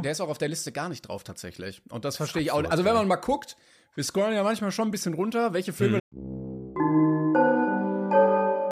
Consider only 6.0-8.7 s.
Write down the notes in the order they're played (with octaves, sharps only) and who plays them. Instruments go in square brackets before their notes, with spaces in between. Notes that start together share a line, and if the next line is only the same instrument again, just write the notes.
[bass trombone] C2
[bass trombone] D#3 [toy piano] D#4 F#4
[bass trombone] B3 [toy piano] C5 A5
[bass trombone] G3
[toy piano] A4 C#5 A5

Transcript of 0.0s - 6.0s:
Auf, der ist auch auf der Liste gar nicht drauf tatsächlich. Und das verstehe ich auch. Also wenn man mal guckt, wir scrollen ja manchmal schon ein bisschen runter, welche Filme mhm.